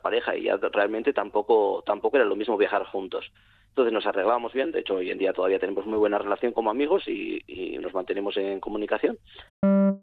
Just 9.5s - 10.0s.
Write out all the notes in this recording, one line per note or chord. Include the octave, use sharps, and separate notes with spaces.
G3